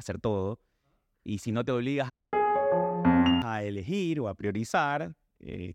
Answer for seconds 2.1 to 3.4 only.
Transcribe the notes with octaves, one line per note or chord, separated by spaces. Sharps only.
G#4
C#5
F3
F2
F7